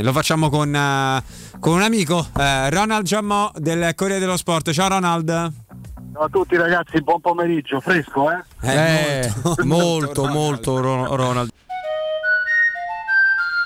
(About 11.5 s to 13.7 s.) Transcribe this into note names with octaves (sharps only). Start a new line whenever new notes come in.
F#5
D#5
F#6
A#6
F5
A5
G6
F6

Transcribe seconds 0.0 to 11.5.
Lo facciamo con, eh, con un amico, eh, Ronald Giammò del Corriere dello Sport. Ciao Ronald. Ciao a tutti ragazzi, buon pomeriggio, fresco eh? Eh, molto, molto, Ron- Ronald.